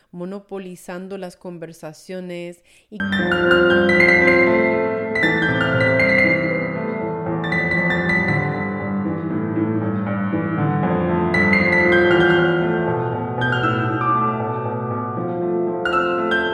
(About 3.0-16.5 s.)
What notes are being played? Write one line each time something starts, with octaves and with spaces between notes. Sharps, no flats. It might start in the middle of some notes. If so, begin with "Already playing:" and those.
Already playing: G2 G6
A6
F3
F6
C4
F6
G2 G6
B6
F3 C7
B6
C4
C7
A3
A3
A3
B6
E3 A6
G6
C3
F6
C3
B6
G2 C7
B6
C7
E3
B3
A3
E2
E2
A6
F2 B6
B6
F2
A6
G3
B6
D3 B6
G2
G2
E3
A2
A2
G2
G2
E3
D3
F2
A3
G2 B6
C7
F3
B6
F3
G6
E2 F6
G6
F6
E2
A3
B2
B2
B2 G6
F6
A2 E6
A2
D6
A3
B2
B2
B2
F3
A3
F3
F6
C4 E6
A3
G6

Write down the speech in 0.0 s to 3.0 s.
monopolizando las conversaciones y